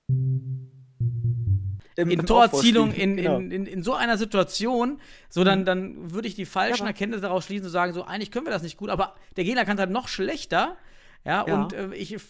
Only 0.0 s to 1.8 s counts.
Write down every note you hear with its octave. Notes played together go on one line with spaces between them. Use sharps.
C3
A#2
A#2
G2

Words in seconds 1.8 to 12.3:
Im- in im Torerzielung, Aufbauspiel, in, genau. in, in, in so einer Situation, so dann, dann würde ich die falschen Ja, Erkenntnisse daraus schließen und sagen, so eigentlich können wir das nicht gut, aber der Gegner kann halt noch schlechter. Ja, Ja. und äh, ich Ja.